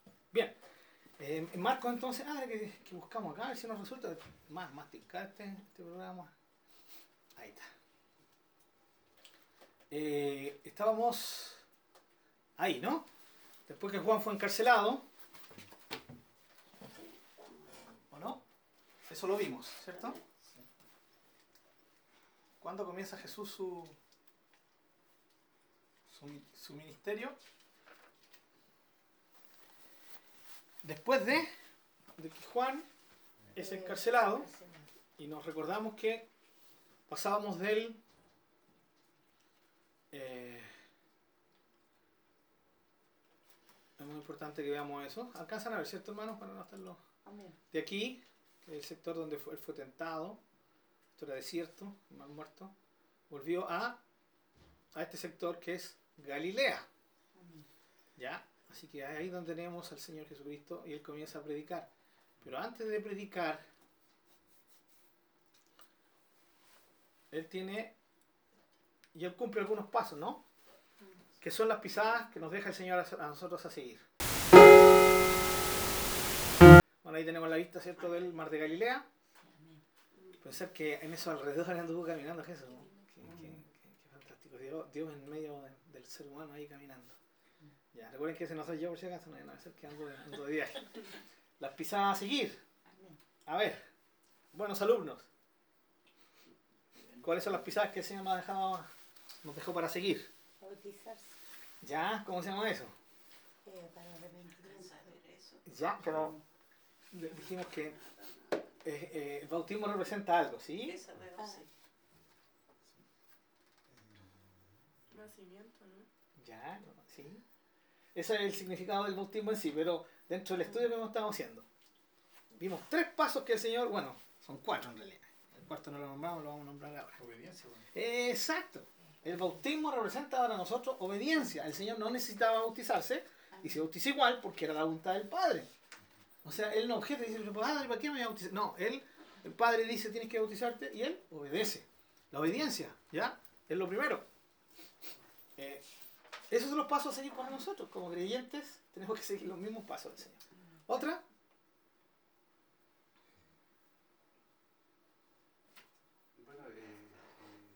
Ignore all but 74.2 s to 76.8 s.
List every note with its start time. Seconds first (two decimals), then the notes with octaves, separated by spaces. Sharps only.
74.53 F#3 G#4
76.61 E2 D#3 F3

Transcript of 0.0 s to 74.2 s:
bien. Eh, en Marcos entonces, ah, que, que, buscamos acá, a ver si nos resulta más masticar este, este programa. Ahí está. Eh, estábamos ahí, ¿no? Después que Juan fue encarcelado, ¿o no? Eso lo vimos, ¿cierto? ¿Cuándo comienza Jesús su, su, su ministerio? Después de, de, que Juan es encarcelado, y nos recordamos que pasábamos del eh, es muy importante que veamos eso. Alcanzan a ver, ¿cierto, hermanos? Para no estarlo. De aquí, el sector donde fue, él fue tentado, esto era desierto, mal muerto, volvió a, a este sector que es Galilea. ¿Ya? Así que ahí donde tenemos al Señor Jesucristo y Él comienza a predicar. Pero antes de predicar, Él tiene, y Él cumple algunos pasos, ¿no? Que son las pisadas que nos deja el Señor a nosotros a seguir.